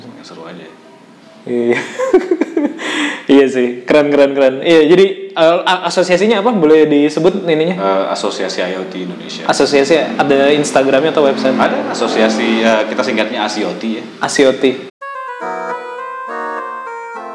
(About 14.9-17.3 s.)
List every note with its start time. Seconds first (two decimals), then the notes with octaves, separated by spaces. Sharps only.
15.02 C#5
15.15 C5
15.28 B4
15.40 F#3 B3 E4 A#4
15.69 B4
15.98 C5
16.28 A#3 D#4 F#4 C#5
16.56 C5
16.86 A#4
17.15 A3 C4 F4 E5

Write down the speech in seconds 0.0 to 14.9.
semakin seru aja Iya. iya sih, keren keren keren. Iya, jadi uh, asosiasinya apa? Boleh disebut ininya? Eh, asosiasi IoT Indonesia Asosiasi ada Instagramnya atau website? ada asosiasi eh, kita singkatnya ASIOT ya ASIOT.